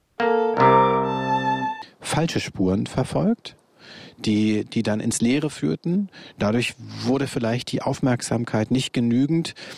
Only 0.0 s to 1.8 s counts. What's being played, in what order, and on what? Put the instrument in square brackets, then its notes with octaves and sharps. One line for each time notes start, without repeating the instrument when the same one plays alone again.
[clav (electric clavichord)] A#3 [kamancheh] A4
[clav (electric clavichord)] C2 C3 [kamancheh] A#4 D6
[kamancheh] A5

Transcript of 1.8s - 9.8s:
falsche Spuren verfolgt die, die dann ins Leere führten. Dadurch wurde vielleicht die Aufmerksamkeit nicht genügend